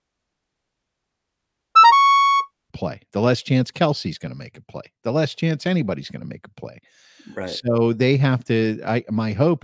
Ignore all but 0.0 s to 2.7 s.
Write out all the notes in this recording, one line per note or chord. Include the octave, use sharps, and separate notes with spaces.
E6
A#5
C#6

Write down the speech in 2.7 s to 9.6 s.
play. The less chance Kelce's going to make a play. The less chance anybody's going to make a play. right So they have to. I my hope